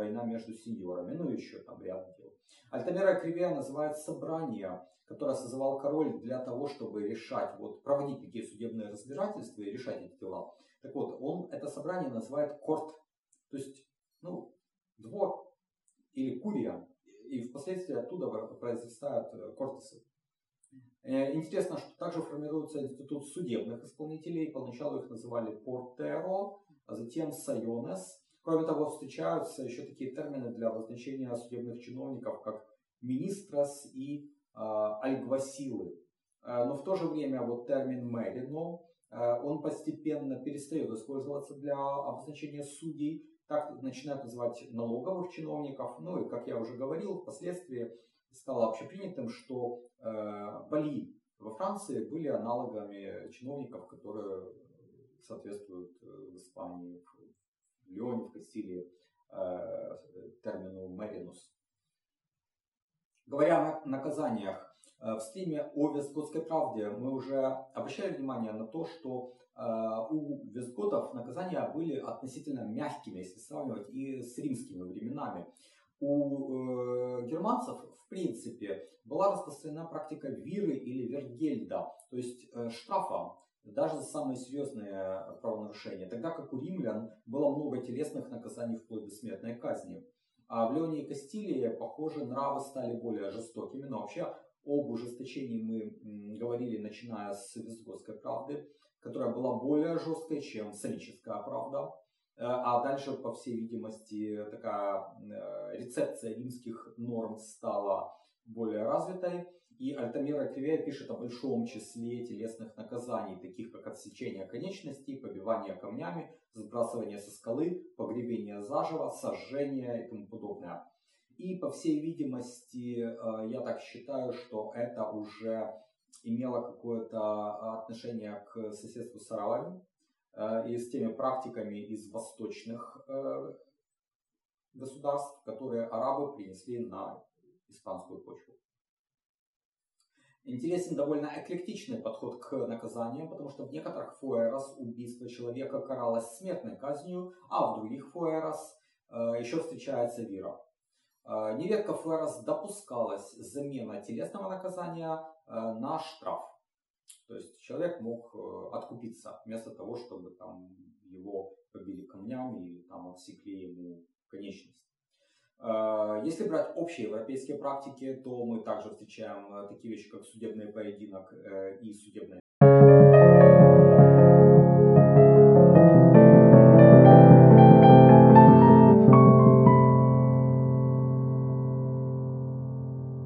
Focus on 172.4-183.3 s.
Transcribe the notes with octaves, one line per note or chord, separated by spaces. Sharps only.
C#3 C#5
C#3
D5
C#3
D#5
F3
D5
G#3 C#5
C#3
D5
C#3
D#5
C#3
F3 D#5
G#3
C#3
G#3
C#3 D#5
C#3 E5
G#3
F3 C#5
E3 D#5
C3
A3 D5
C3
C3 C#5
E3
D5
C3
G5
E3
C3
A3
G5
C3
G5
C3
A3 G#5
A3
A5
C3
A#5
A3
G3
C3
C#6
C3
C6
C3
C3 B5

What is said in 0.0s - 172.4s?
война между сеньорами, ну еще там ряд дел. Альтамира Кривия называет собрание, которое созывал король для того, чтобы решать, вот, проводить такие судебные разбирательства и решать эти дела. Так вот, он это собрание называет корт, то есть, ну, двор или курия, и впоследствии оттуда произрастают э, кортесы. Э, интересно, что также формируется институт судебных исполнителей. Поначалу их называли портеро, а затем сайонес. Кроме того, встречаются еще такие термины для обозначения судебных чиновников, как министрос и э, альгвасилы. Но в то же время вот термин мерино, э, он постепенно перестает использоваться для обозначения судей, так начинают называть налоговых чиновников. Ну и, как я уже говорил, впоследствии стало общепринятым, что э, Бали во Франции были аналогами чиновников, которые соответствуют э, в Испании, в Лионе, в Кастилии э, термину «меринус». Говоря о наказаниях, э, в стриме о Вестготской правде мы уже обращали внимание на то, что э, у Вестготов наказания были относительно мягкими, если сравнивать и с римскими временами. У э, германцев, в принципе, была распространена практика виры или вергельда, то есть штрафа даже за самые серьезные правонарушения, тогда как у римлян было много телесных наказаний вплоть до смертной казни. А в Леоне и Кастилии, похоже, нравы стали более жестокими. Но вообще об ужесточении мы говорили, начиная с Визготской правды, которая была более жесткой, чем Солическая правда. Э, а дальше, по всей видимости, такая э, рецепция римских норм стала более развитой. И Альтамира Кривия пишет о большом числе телесных наказаний, таких как отсечение конечностей, побивание камнями, сбрасывание со скалы, погребение заживо, сожжение и тому подобное. И по всей видимости, э, я так считаю, что это уже имело какое-то отношение к соседству с арабами э, и с теми практиками из восточных э, государств, которые арабы принесли на испанскую почву. Интересен довольно эклектичный подход к наказаниям, потому что в некоторых фуэрос убийство человека каралось смертной казнью, а в других фуэрос э, еще встречается вира. Э, нередко фуэрос допускалась замена телесного наказания э, на штраф. То есть человек мог э, откупиться вместо того, чтобы там, его побили камнями или там отсекли ему конечность. Э, если брать общие европейские практики, то мы также встречаем э, такие вещи, как судебный поединок э, и судебное